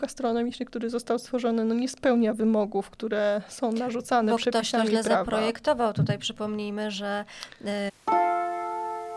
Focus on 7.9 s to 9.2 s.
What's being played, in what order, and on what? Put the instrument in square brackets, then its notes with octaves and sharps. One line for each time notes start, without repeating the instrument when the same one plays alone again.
[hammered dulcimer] F4 A4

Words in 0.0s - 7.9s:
gastronomiczny, który został stworzony, no nie spełnia wymogów, które są narzucane bo przepisami ktoś to źle zaprojektował. Tutaj przypomnijmy, że y,